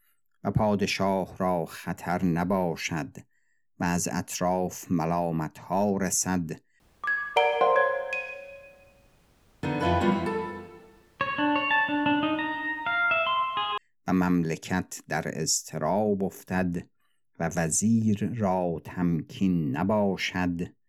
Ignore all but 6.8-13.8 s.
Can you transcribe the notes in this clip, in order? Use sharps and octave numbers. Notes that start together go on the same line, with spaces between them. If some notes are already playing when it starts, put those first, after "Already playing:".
D6 G#6
A#4 D5 F#5 A#5 D7 G7
C5 D5 F5 F#5 C6
C#5 G#6
D#7
D3 B3 D#4
F2 G#2 E4 F4 B4 A5
F3 G3 B3 F4 F#4
E4
A4
C#5
D4
C#5
A5
D4
D4
D#4
A#5
F5
E5
C6
G#4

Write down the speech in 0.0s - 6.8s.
و پادشاه را خطر نباشد و از اطراف ملامت ها رسد